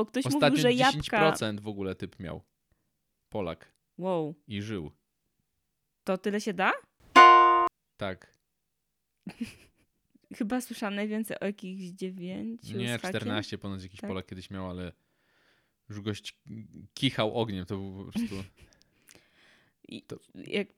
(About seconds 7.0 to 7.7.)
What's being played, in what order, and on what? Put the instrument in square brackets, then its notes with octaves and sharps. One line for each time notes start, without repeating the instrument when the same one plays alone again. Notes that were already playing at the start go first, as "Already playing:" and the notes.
[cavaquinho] F4 A#4 D#5 F#5